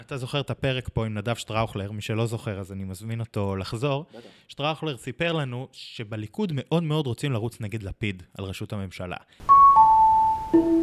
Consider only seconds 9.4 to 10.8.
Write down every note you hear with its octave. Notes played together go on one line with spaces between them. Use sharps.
C#6
A5
E4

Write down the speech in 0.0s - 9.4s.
אתה זוכר את הפרק פה עם נדב שטראוכלר, מי שלא זוכר אז אני מזמין אותו לחזור. שטראוכלר סיפר לנו שבליכוד מאוד מאוד רוצים לרוץ נגד לפיד על ראשות הממשלה.